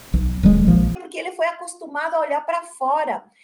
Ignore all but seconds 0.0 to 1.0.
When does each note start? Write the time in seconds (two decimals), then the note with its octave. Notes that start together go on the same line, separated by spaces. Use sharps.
0.14 B1
0.43 D#1 F#3 G#3
0.66 A#1 F3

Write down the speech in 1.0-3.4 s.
Porque ele foi acostumado a olhar para fora.